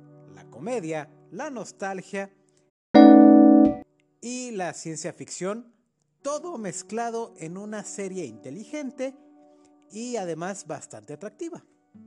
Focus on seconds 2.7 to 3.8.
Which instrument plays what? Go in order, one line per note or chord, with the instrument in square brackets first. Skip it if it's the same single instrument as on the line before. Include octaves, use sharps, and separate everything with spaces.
[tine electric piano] A3 C#4 D#4 B4 D5 F#5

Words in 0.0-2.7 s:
la comedia, la nostalgia